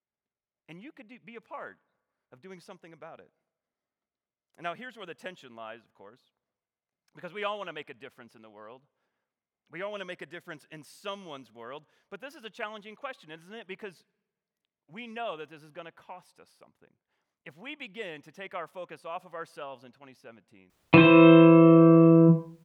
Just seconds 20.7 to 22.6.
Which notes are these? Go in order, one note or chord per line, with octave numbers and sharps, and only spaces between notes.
E3 C5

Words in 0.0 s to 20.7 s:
And you could do, be a part of doing something about it. And now, here's where the tension lies, of course, because we all want to make a difference in the world. We all want to make a difference in someone's world. But this is a challenging question, isn't it? Because we know that this is going to cost us something. If we begin to take our focus off of ourselves in 2017